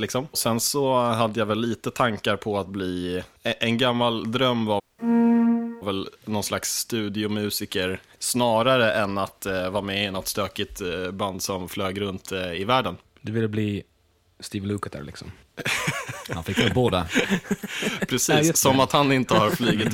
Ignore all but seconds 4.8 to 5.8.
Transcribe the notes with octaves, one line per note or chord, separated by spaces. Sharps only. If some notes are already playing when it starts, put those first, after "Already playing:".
A#3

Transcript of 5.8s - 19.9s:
väl någon slags studiomusiker snarare än att eh, vara med i något stökigt eh, band som flög runt eh, i världen. Du ville bli Steve Lukather liksom? Han fick väl båda. Ja, Precis, just som att han inte har flugit